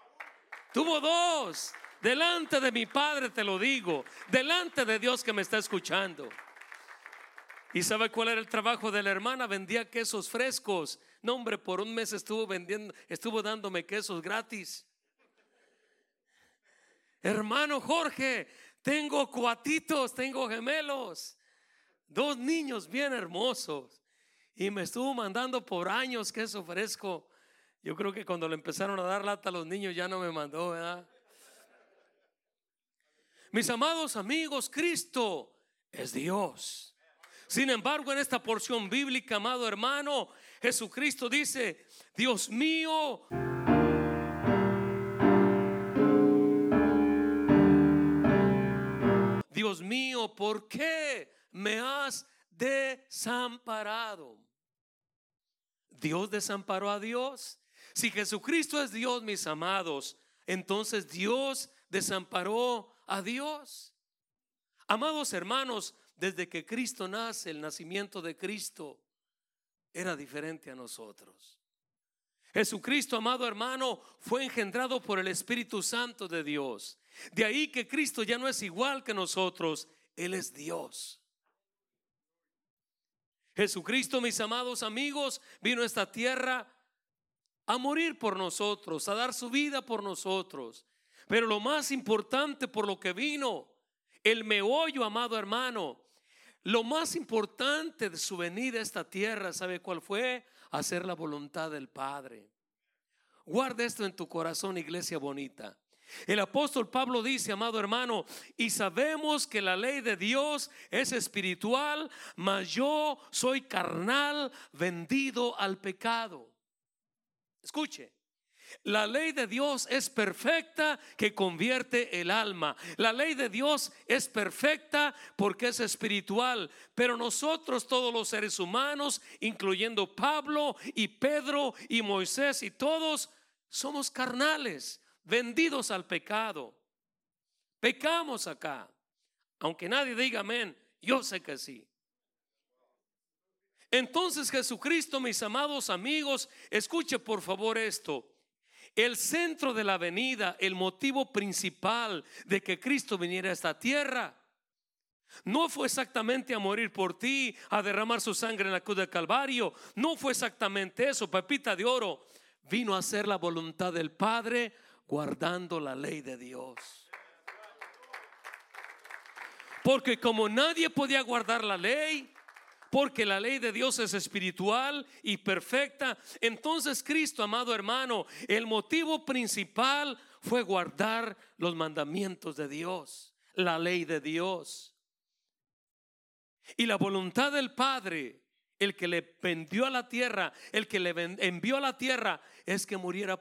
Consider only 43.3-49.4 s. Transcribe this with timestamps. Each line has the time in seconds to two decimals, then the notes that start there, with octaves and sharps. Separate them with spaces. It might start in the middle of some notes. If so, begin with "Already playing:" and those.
Already playing: D2 C3 F3 C4 F4
43.67 D#2 D#3 A#3 D4 F4
44.43 C2 A#2 G3
45.20 C2 A#2 G3 D4 F4
45.96 D3 G#3 C4
46.72 D2 D3 G#3
47.48 D#2 D3 G3
48.24 D2 C3 G3
49.00 C2 A#2 G3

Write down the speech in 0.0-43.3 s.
Tuvo dos. Delante de mi Padre te lo digo. Delante de Dios que me está escuchando. ¿Y sabe cuál era el trabajo de la hermana? Vendía quesos frescos. No, hombre, por un mes estuvo vendiendo, estuvo dándome quesos gratis. Hermano Jorge, tengo cuatitos, tengo gemelos. Dos niños bien hermosos. Y me estuvo mandando por años queso fresco. Yo creo que cuando le empezaron a dar lata a los niños ya no me mandó, ¿verdad? Mis amados amigos, Cristo es Dios. Sin embargo, en esta porción bíblica, amado hermano, Jesucristo dice, Dios mío,